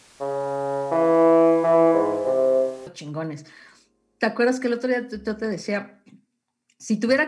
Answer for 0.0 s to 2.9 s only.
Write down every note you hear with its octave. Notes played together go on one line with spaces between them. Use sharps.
C#3
E3
E3
G#2
C3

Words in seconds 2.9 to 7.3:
chingones. ¿Te acuerdas que el otro día yo te decía, si tuviera